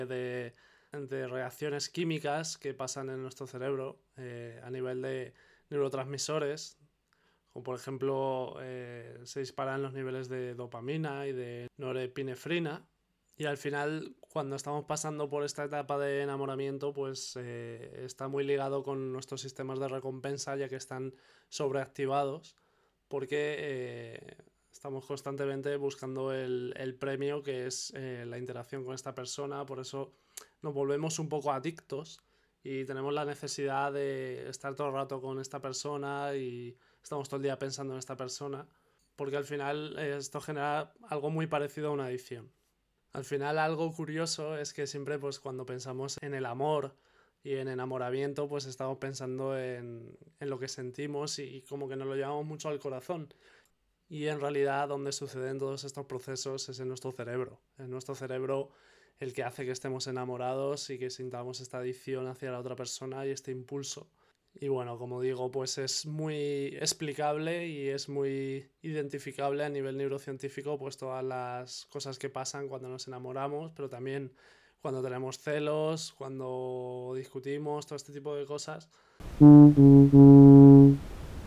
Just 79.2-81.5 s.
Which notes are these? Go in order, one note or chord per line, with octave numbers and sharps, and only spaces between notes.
D3
C#3
C#3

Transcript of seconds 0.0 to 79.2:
de, de reacciones químicas que pasan en nuestro cerebro eh, a nivel de neurotransmisores, como por ejemplo eh, se disparan los niveles de dopamina y de norepinefrina. Y al final, cuando estamos pasando por esta etapa de enamoramiento, pues eh, está muy ligado con nuestros sistemas de recompensa, ya que están sobreactivados, porque eh, estamos constantemente buscando el, el premio, que es la interacción con esta persona, por eso nos volvemos un poco adictos y tenemos la necesidad de estar todo el rato con esta persona y estamos todo el día pensando en esta persona, porque al final esto genera algo muy parecido a una adicción. Al final algo curioso es que siempre pues cuando pensamos en el amor y en enamoramiento pues estamos pensando en, en lo que sentimos y, y como que nos lo llevamos mucho al corazón. Y en realidad donde suceden todos estos procesos es en nuestro cerebro. En nuestro cerebro el que hace que estemos enamorados y que sintamos esta adicción hacia la otra persona y este impulso. Y bueno, como digo, pues es muy explicable y es muy identificable a nivel neurocientífico, pues todas las cosas que pasan cuando nos enamoramos, pero también cuando tenemos celos, cuando discutimos, todo este tipo de cosas,